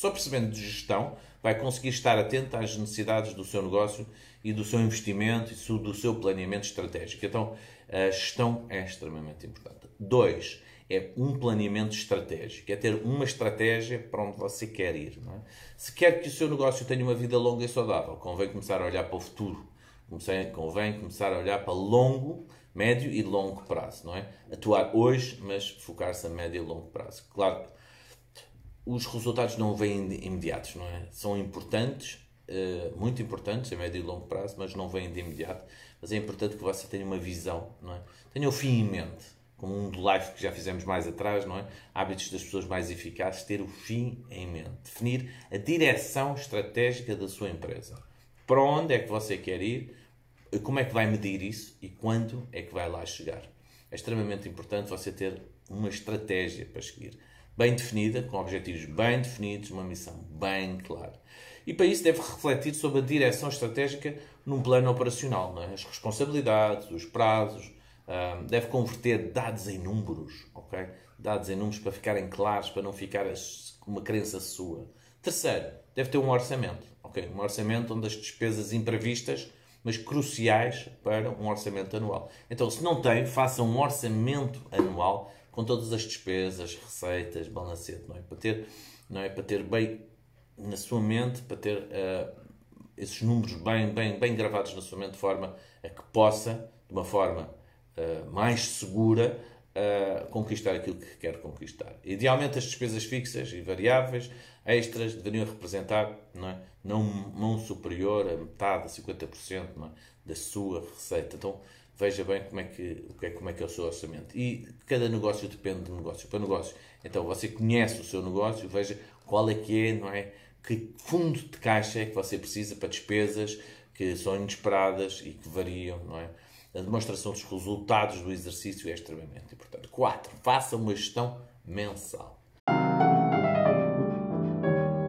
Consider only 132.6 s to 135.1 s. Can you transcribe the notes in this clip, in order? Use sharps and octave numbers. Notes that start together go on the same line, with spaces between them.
C2 C3 D#3 F#3 F5
C#2 C3 E3 A3 F#5
G#2 D#3 G3 F5
E5
D#5
D2 C3 E3 G#3 D5
D2 D3 G3
G2 E3 A3
D#2 D#3 G3 C#5